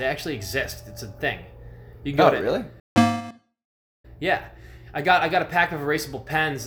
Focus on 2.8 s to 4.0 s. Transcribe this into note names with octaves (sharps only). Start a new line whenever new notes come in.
G#2 A#3